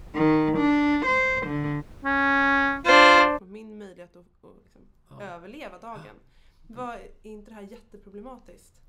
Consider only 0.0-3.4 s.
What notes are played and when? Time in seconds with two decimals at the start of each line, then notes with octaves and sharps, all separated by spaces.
0.14 D#3
0.56 D4
1.05 C5
1.46 D3
2.05 C#4
2.86 D4 F4 C5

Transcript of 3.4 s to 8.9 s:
mot min möjlighet att, liksom, ja. överleva dagen. Var, är inte det här jätteproblematiskt?